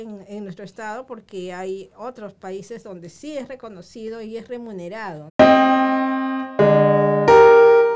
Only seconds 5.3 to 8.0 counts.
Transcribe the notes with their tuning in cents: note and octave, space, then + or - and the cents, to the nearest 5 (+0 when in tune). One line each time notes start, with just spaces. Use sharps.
C4 +20 D#5 +0 G5 +0
D3 +10 G#3 -25 D4 +15
G4 +0 A#4 +0